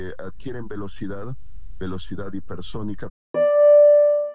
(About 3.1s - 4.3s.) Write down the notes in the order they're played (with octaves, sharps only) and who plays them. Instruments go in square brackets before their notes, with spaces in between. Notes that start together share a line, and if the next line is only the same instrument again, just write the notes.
[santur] D5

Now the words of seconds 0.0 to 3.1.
adquieren velocidad, velocidad hipersónica.